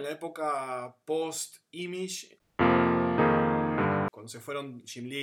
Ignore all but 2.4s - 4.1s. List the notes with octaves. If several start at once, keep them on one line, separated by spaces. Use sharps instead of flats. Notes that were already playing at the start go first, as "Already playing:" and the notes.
F2 C3 F3 A#3
F2 D#3 A#3 D#4 G#4
G2 D3 G3